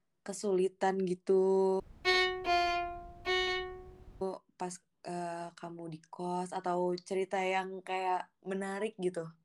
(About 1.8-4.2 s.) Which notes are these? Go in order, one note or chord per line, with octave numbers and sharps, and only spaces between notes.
F#4
F4
F#4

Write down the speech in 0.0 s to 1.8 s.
kesulitan gitu